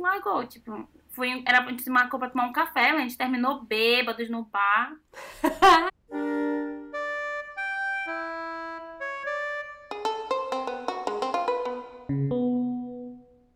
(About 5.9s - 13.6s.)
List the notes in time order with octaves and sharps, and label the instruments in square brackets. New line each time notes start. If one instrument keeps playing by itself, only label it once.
[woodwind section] G3 D4 A#4
[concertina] D5
G5
E4
C#5
D5
[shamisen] G#4
A4
C5
C4
B3
F#4
G#3
C4
F4
B4
B3
[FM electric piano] C#3
B3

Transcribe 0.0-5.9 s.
largou. Tipo, foi, era pra gente marcou pra tomar um café, a gente terminou bêbados no bar.